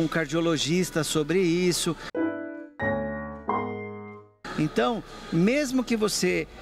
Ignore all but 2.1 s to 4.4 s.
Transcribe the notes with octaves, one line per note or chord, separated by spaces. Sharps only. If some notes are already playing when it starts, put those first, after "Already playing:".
D4 E4 B4
D2 C#4 G#5 A#6
G#2 G#4 A#4 F#5 C6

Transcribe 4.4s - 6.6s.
Então, mesmo que você